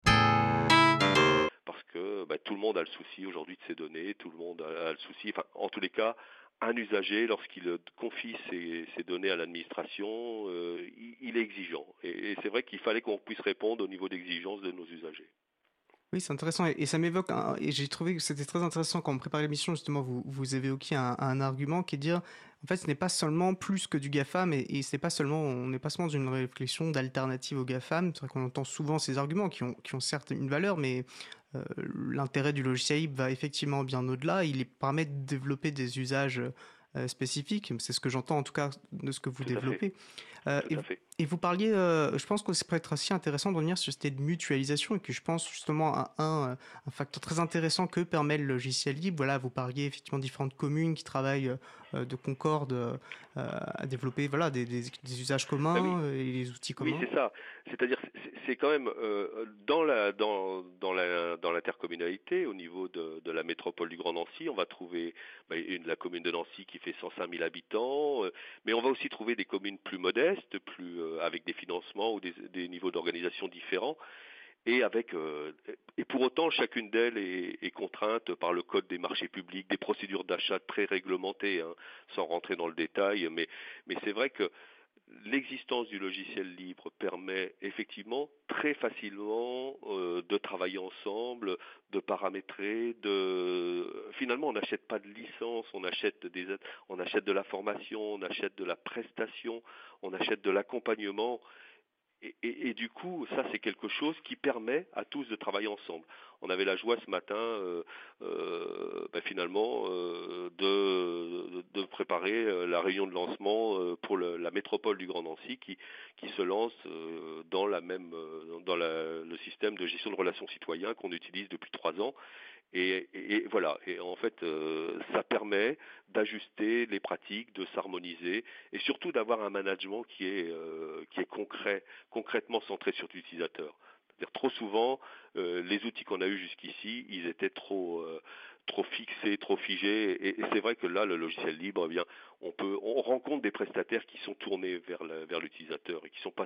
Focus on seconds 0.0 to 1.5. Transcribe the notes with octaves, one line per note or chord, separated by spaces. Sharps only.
E2 A2 C#3 G#4 A4 G5
E4 E5
G2 F5
D#2 C5